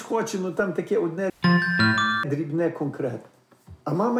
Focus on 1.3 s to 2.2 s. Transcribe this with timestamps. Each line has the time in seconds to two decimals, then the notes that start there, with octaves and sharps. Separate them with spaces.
1.44 F3 A6
1.62 G6
1.79 A2 F6
1.98 D6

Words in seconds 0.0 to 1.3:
хоче, ну там таке одне